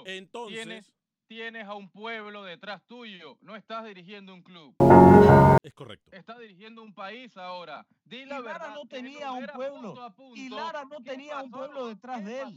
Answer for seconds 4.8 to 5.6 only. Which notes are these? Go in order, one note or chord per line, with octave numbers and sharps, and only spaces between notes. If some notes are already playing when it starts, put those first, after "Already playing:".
Already playing: F#2 C#3 F3 A#3
F#2
G#3
C#2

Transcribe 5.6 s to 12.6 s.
es correcto. Estás dirigiendo un país ahora. Di la Y Lara verdad. no tenía un pueblo. punto a punto Y Lara no tenía un pueblo detrás qué de él.